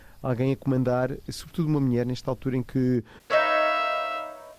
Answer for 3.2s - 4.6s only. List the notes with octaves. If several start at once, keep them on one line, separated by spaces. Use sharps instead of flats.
D#4 B4 C#5 E5 F5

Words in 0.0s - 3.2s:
alguém a comandar, sobretudo uma mulher nesta altura em que